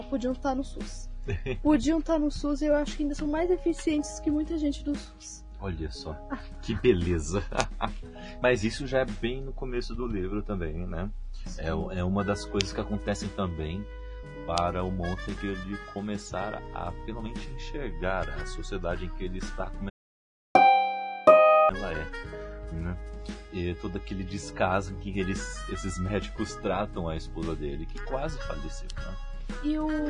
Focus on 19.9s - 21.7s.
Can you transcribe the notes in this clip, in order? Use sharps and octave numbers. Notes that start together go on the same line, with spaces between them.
G5
D#5